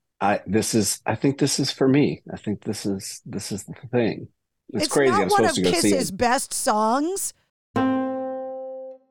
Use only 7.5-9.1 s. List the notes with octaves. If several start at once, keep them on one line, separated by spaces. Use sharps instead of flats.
C4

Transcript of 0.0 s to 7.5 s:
i this is i think this is for me. I think this is this is the thing. It's, It's crazy. Not i'm one supposed of to go see Kiss's it. best songs,